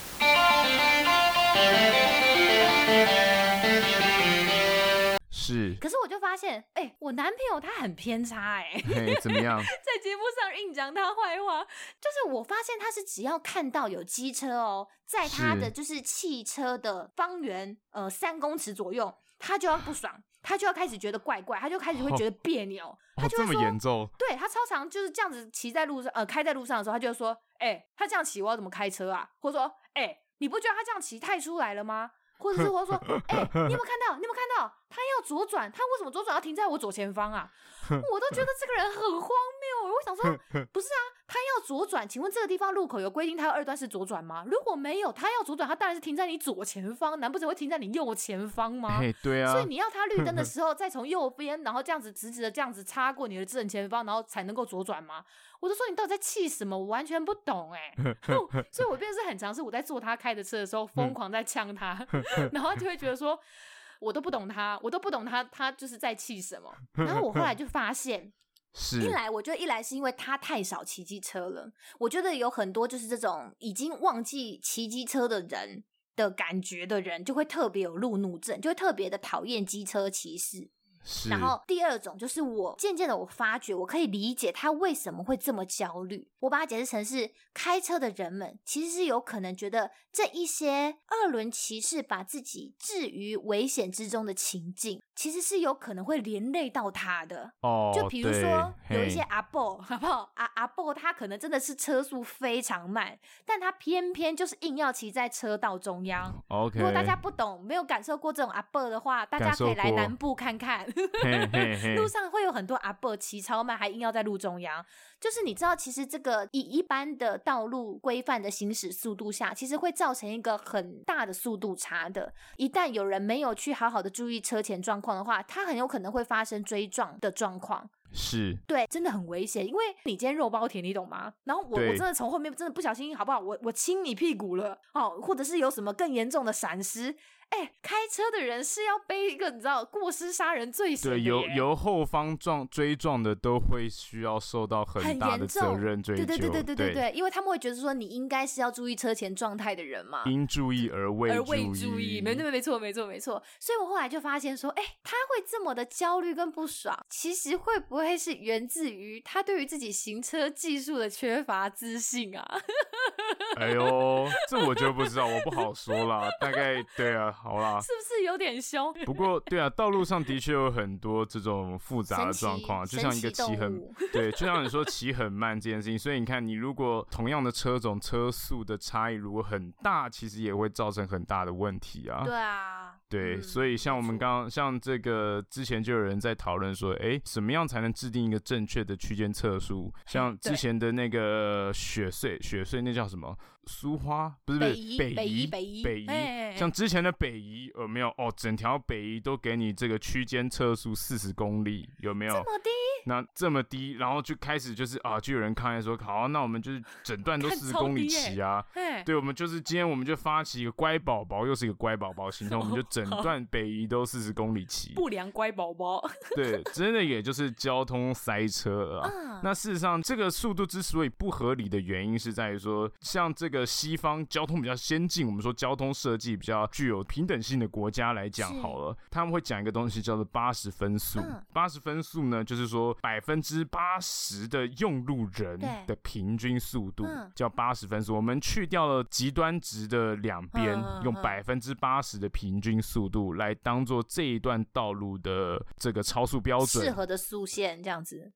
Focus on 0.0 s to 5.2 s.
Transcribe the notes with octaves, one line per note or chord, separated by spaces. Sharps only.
D4
F4
D4
C4
D4
F4
F4
G3
A3
C4
D4
C4
F3
A3
F4
D4
A3
G3
A3
G3
G3
F3
G3